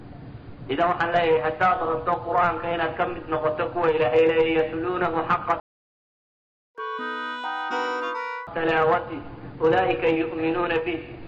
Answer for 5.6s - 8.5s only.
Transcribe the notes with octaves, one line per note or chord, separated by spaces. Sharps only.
A4 B4 C#6 G6
B3 D#4
D#4 F#5 G5 A#5
B3 D4 F#4 A#4 B4 B5
F4 B5 C#6
A#4 B4